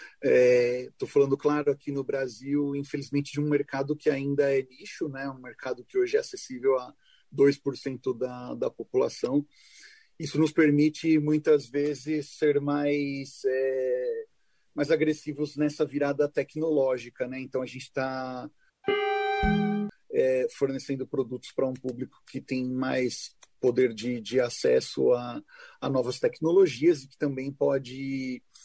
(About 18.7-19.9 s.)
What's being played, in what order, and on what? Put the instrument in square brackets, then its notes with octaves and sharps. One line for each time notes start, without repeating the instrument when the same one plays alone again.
[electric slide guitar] G4 G#4 [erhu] G5
[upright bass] E3 G#3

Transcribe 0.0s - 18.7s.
estou é, falando, claro, aqui no Brasil, infelizmente, de um mercado que ainda é nicho, né, um mercado que hoje é acessível a 2% da, da população. Isso nos permite, muitas vezes, ser mais, é, mais agressivos nessa virada tecnológica. Né? Então, a gente está